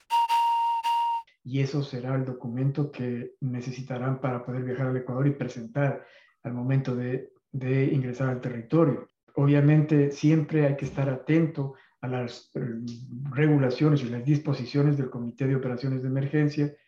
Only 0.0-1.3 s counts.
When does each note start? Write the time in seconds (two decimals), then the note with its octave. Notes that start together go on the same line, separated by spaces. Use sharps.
0.11 A#5
0.29 A#5
0.84 A#5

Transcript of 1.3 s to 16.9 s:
y eso será el documento que necesitarán para poder viajar al Ecuador y presentar al momento de, de ingresar al territorio. Obviamente siempre hay que estar atento a las eh, regulaciones y las disposiciones del Comité de Operaciones de Emergencia.